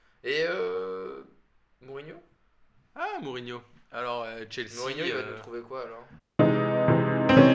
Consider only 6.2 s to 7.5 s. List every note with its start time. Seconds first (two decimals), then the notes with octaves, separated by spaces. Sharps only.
6.39 C3 E3 G#3 D#4
6.88 C3 E3 G#3
7.29 C4
7.36 C3 E3 C#4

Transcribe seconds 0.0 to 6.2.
Et euh, Mourinho? Ah Mourinho. Alors euh, Chelsea, Mourinho, il va euh, nous trouver quoi alors?